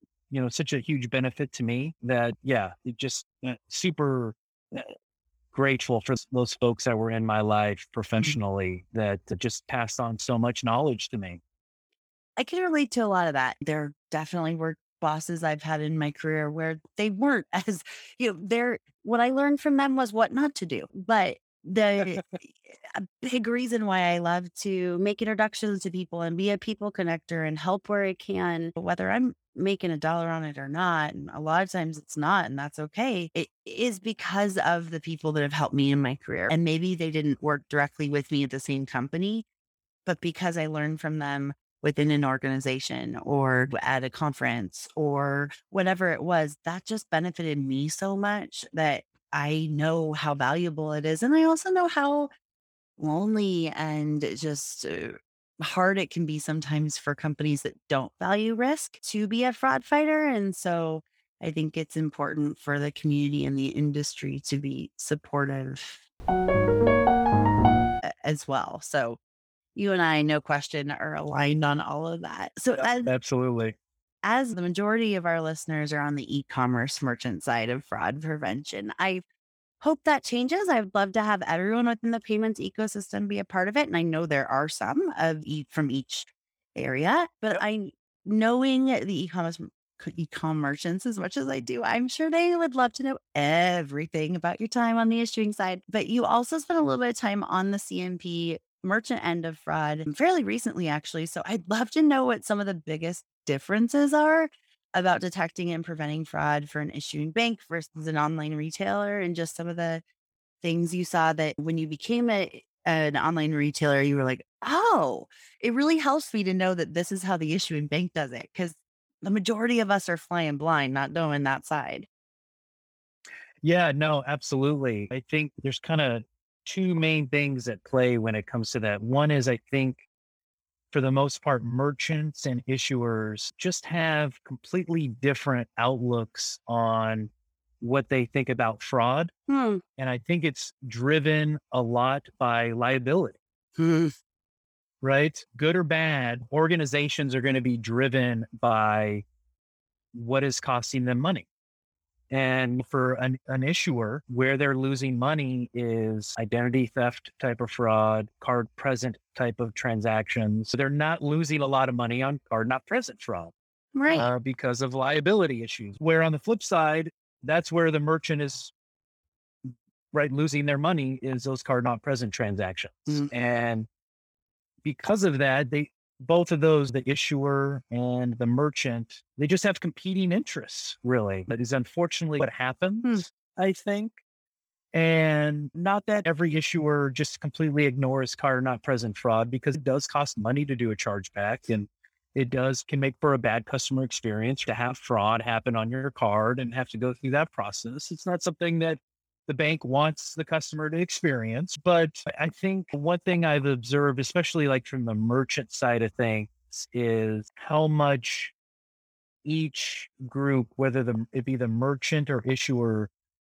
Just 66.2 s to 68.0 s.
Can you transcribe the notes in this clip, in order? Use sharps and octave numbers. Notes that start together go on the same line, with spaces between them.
F#3 F#5
C#5
G#2
A#4
A#3
C#5
A#3 F#5
G#5
G#2
A#5
A#1
F#5